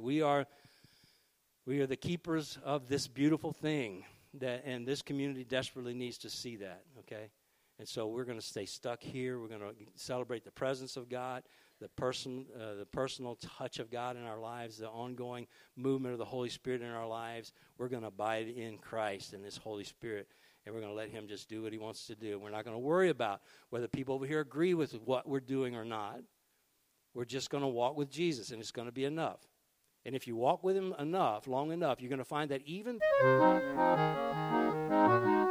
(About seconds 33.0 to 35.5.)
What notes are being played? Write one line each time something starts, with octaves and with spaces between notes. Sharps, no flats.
D#5
C#5
C3 C5
F#3 C4 D#4
C#3
F3 C4 D#4
D#3 G#4
A#3 C#4
D#3
F#3 A#3 D#4
D#3
G#3 C4 D#4
A#2 F#4
G#3 D#4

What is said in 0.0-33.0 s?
We are we are the keepers of this beautiful thing that and this community desperately needs to see that, okay? And so we're going to stay stuck here. We're going to celebrate the presence of God, the person, uh, the personal touch of God in our lives, the ongoing movement of the Holy Spirit in our lives. We're going to abide in Christ and this Holy Spirit, and we're going to let Him just do what He wants to do. We're not going to worry about whether people over here agree with what we're doing or not. We're just going to walk with Jesus, and it's going to be enough. And if you walk with Him enough, long enough, you're going to find that even